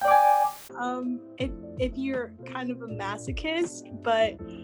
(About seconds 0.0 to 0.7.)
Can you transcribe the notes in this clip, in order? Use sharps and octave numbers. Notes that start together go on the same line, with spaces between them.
D5 G5 G#5 D6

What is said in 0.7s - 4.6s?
Um, if if you're kind of a masochist, but